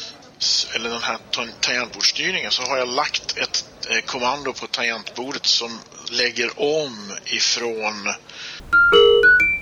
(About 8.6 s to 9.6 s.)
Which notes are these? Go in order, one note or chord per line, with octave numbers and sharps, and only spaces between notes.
F6
G#4 A#4 F#7
F#6
D7